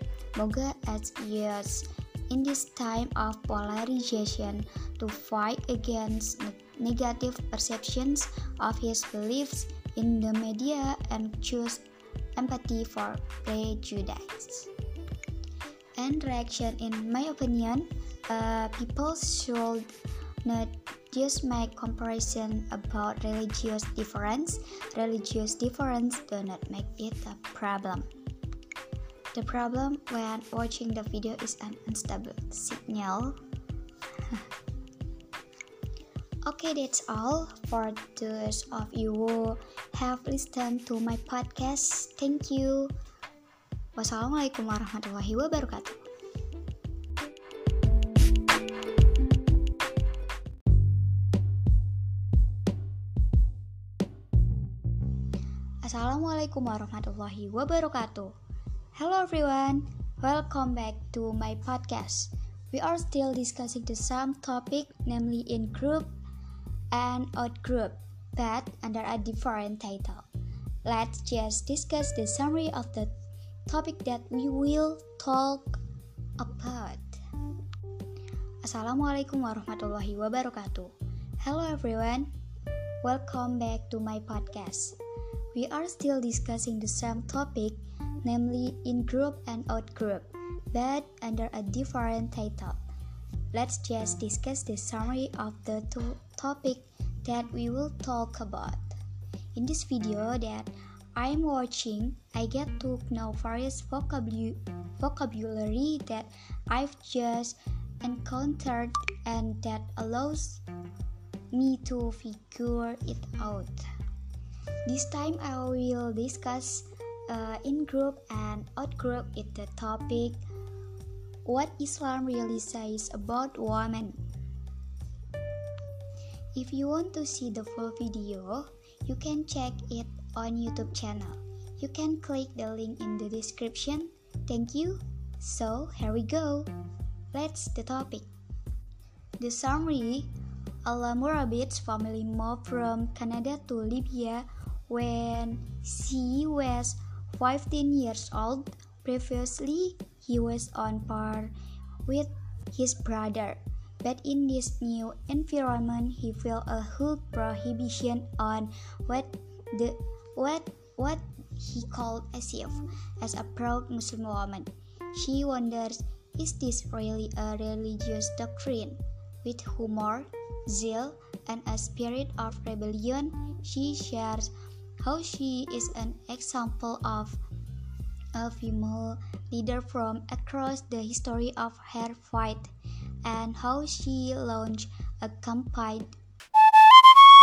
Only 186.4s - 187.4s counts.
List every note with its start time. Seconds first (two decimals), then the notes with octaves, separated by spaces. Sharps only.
186.54 A5
186.73 A5
186.91 C6
187.03 C6
187.15 C#6